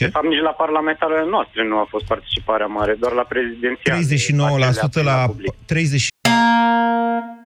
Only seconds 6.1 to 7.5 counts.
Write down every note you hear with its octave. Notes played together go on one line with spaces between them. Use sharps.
A#3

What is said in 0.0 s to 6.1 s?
De fapt, nici la parlamentarele noastre nu a fost participarea mare, doar la prezidențiale. 39% la, public.